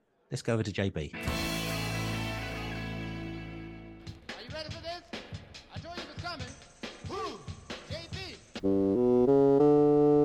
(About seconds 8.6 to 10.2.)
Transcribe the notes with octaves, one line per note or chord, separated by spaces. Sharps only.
G2
B2
C#3
D3